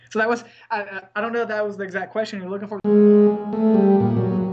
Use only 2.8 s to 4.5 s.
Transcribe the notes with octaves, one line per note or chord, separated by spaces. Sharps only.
G#3
A3
G3
A#2
F#3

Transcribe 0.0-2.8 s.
So that was I, I- I don't know if that was the exact question you're looking for.